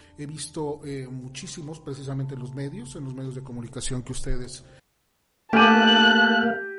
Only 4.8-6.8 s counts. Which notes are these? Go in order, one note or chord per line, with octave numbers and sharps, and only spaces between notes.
A3 A#3 G4 F5 G#5 A5 F#6 D#7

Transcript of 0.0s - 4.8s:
he visto eh, muchísimos, precisamente en los medios, en los medios de comunicación que ustedes